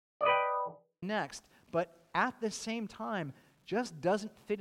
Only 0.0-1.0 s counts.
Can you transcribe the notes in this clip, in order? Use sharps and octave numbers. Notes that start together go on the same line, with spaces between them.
B4 D5 D#5 G5